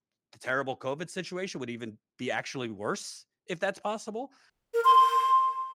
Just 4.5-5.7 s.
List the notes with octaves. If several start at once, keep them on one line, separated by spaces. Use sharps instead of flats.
A#4
C6
C6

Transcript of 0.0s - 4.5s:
the terrible COVID situation would even be actually worse if that's possible.